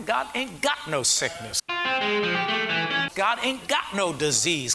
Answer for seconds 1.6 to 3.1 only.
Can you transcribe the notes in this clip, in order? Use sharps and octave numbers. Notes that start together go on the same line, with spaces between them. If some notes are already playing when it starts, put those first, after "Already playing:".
F4
C4
G#3
F3
G4
A3
E3
C#4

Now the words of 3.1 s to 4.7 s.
God ain't got no disease.